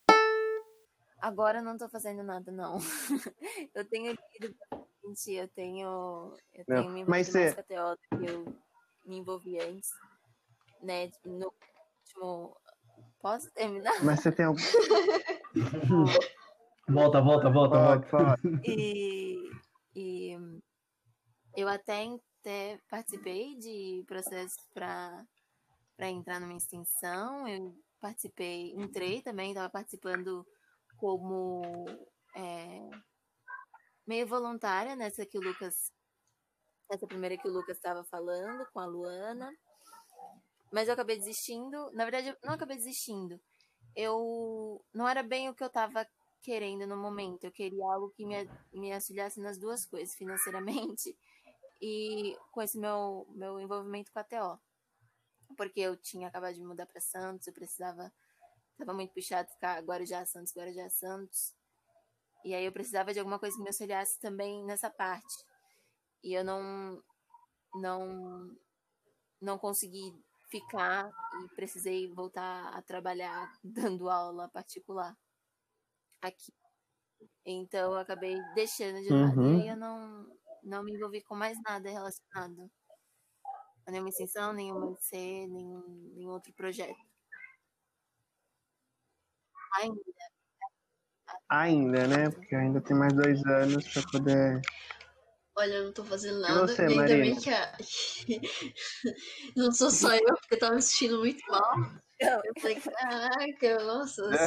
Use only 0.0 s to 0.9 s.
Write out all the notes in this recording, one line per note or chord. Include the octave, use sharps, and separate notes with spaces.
A4